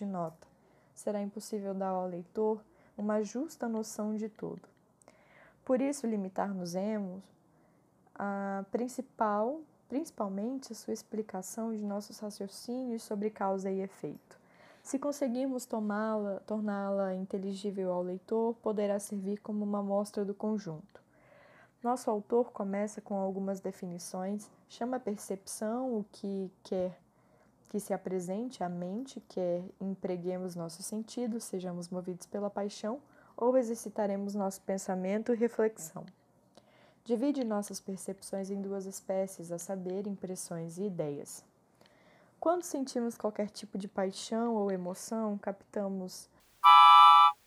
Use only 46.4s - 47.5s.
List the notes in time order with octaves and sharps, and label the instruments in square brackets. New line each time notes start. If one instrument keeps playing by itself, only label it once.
[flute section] G#5 B5 D6 E6